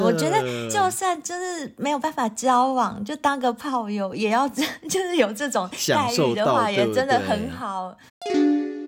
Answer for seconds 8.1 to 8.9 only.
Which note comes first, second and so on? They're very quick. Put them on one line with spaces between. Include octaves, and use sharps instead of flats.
F5 G#4 F#4 D4